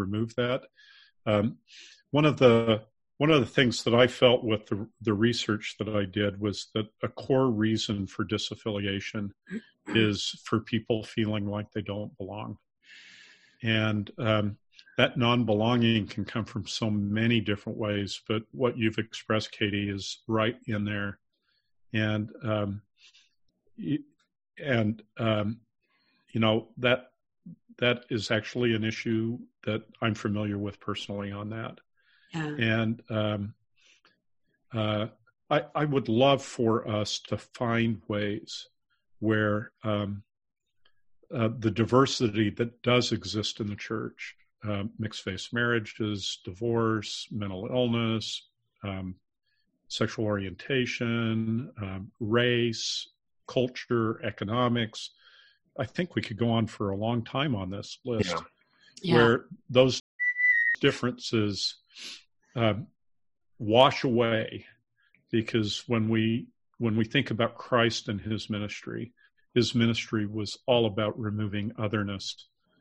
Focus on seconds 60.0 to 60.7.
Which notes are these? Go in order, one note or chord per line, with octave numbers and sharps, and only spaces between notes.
B6
B6
A#6